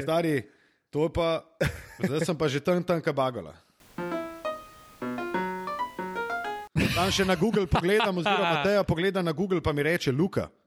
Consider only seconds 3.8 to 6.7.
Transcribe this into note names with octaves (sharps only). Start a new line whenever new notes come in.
F3
E4
D#5
B2
F4
F#3
D5
B5
F#3
A#4
F5
G#4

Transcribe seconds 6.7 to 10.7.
Tam še na Google pogledam, oziroma teja pogleda na Google, pa mi reče, Luka,